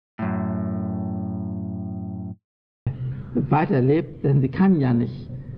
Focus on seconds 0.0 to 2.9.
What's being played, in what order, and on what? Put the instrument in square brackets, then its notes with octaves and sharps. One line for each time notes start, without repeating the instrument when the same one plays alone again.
[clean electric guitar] F#2 A2